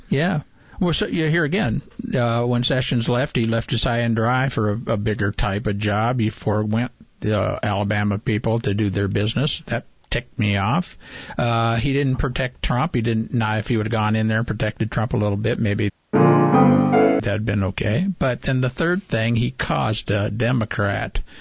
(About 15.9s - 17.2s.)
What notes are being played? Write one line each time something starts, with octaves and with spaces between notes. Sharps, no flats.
A#2 D3 F3 G#3
G2 D3 B3 C4 G5 D#6
C#4 E4 A4 B4 F5 F#5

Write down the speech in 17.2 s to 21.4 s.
that'd been okay. But then the third thing, he caused a Democrat,